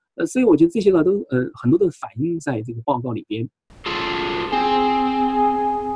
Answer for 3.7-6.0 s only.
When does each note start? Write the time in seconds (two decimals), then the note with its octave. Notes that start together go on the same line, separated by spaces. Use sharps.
3.86 F4 G#4 A4
4.53 C4 G#4